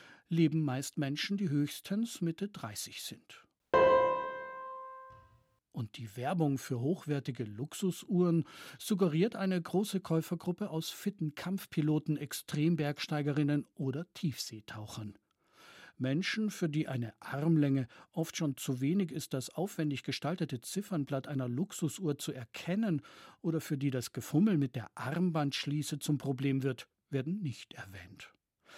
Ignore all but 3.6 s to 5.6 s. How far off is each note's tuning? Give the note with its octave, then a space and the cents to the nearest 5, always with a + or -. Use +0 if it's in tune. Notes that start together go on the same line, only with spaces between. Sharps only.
C5 +0 B5 +0